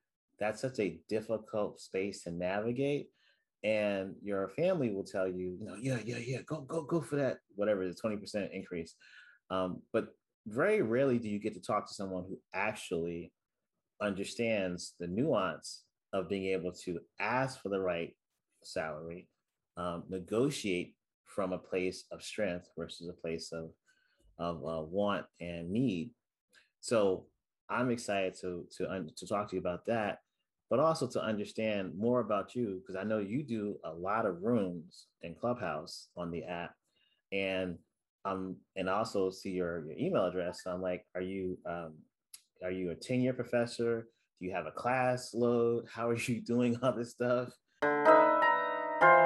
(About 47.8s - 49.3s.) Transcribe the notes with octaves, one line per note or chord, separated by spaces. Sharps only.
D3
D#4 B4 E5
A#5
E3 F4 C5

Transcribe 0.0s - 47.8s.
that's such a difficult space to navigate and your family will tell you, you know, yeah, yeah, yeah, go, go, go for that, whatever the 20% increase. Um, but very rarely do you get to talk to someone who actually understands the nuance of being able to ask for the right salary, um, negotiate from a place of strength versus a place of, of uh, want and need. So I'm excited to, to, to talk to you about that but also to understand more about you because I know you do a lot of rooms in Clubhouse on the app, and um and also see your, your email address. So I'm like, are you um, are you a tenure professor? Do you have a class load? How are you doing all this stuff,